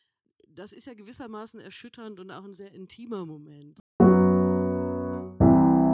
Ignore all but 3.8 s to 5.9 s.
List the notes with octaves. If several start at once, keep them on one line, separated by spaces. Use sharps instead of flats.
F#2 F#3 B3 F#4
C2 C3 E3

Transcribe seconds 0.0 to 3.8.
das ist ja gewissermaßen erschütternd und auch ein sehr intimer Moment.